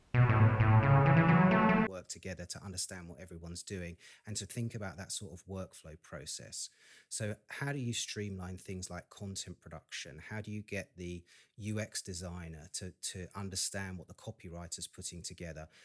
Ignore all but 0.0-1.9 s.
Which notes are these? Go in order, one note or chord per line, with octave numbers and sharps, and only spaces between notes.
B2
A2
A2
C#3
E3
E3
F#3
A3
A3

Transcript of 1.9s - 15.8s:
work together to understand what everyone's doing and to think about that sort of workflow process. So, how do you streamline things like content production? How do you get the UX designer to, to understand what the copywriter's putting together